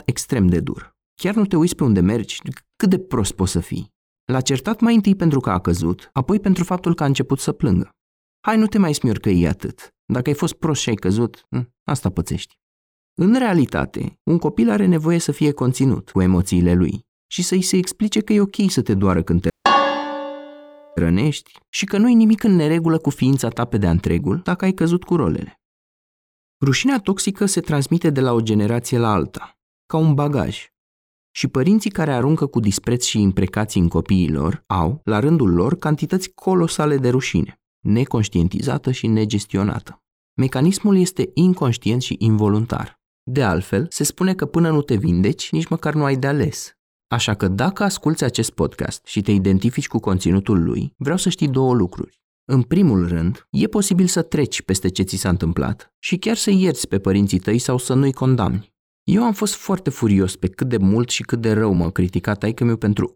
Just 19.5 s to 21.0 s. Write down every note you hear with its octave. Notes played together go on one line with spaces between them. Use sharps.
D4 C#5 G#5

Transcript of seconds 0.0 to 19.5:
extrem de dur. Chiar nu te uiți pe unde mergi? Cât de prost poți să fii? L-a certat mai întâi pentru că a căzut, apoi pentru faptul că a început să plângă. Hai, nu te mai smiorcăi atât. Dacă ai fost prost și ai căzut, hm, asta pățești. În realitate, un copil are nevoie să fie conținut cu emoțiile lui și să-i se explice că e ok să te doară când te